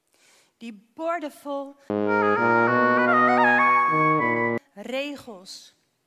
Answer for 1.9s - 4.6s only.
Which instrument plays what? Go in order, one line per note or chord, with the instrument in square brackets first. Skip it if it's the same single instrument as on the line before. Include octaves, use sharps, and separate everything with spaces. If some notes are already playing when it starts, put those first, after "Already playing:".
Already playing: [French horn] G#2
[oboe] A#4
G#4
[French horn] A#2 [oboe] A#4
[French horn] B2 [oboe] F#4
[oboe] B4
F5
D#5
F#5
A#5
G#5
C#6
[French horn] D#3
[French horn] A#2 [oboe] B5
[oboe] B5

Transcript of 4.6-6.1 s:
regels,